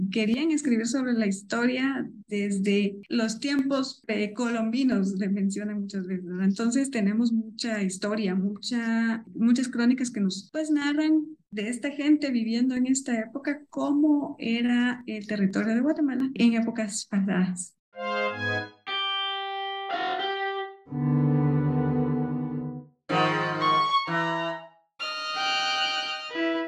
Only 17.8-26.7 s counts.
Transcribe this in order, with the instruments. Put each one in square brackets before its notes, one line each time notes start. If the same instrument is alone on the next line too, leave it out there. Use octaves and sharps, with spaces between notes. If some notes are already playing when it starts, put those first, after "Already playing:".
[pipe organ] G#3 C5 F5
G#2 G#3 B3 G#5
[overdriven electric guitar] G4
F#4 F5
G4
[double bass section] D#2 D3 B3
[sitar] G#2 D#3 F3
[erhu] C#6
[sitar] E3 [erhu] A#5
[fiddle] D#5 F6
[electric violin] G5 F#6
E4 B4